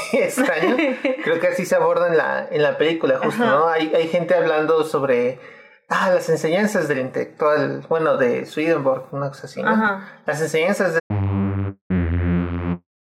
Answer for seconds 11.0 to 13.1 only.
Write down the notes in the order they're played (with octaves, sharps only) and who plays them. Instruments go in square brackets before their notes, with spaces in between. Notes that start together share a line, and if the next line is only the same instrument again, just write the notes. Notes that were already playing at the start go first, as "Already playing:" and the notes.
[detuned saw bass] G#2
G2
F#2
F2
E2
F2